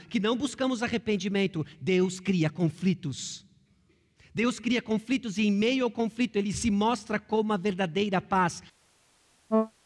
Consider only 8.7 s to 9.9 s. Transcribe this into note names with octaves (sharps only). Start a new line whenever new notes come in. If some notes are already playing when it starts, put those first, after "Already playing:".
A3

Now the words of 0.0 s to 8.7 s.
que não buscamos arrependimento? Deus cria conflitos. Deus cria conflitos e, em meio ao conflito, Ele se mostra como a verdadeira paz.